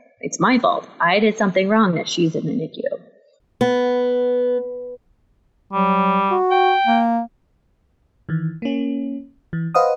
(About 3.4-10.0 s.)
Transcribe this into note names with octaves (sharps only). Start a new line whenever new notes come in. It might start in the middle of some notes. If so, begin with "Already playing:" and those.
B3
F#3 G3
F#4
G5
A#3
D#3 E3
A#3 C#4
E3
B4 C5 D#5 F5 F#5 D#6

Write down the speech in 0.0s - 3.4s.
it's my fault. I did something wrong that she's in the NICU.